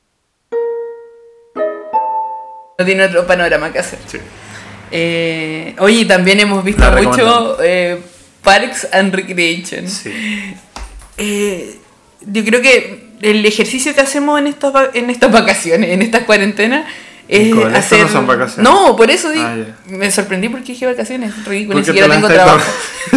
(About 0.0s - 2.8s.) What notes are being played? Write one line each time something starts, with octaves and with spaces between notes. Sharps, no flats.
A#4
E4 G#4 D5 D#5
C5 A5